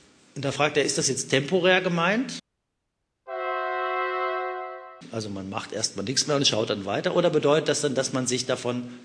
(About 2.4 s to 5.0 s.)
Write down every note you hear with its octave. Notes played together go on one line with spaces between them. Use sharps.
F#4 C5 E5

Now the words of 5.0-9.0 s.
Also man macht erstmal nichts mehr und schaut dann weiter? Oder bedeutet das dann, dass man sich davon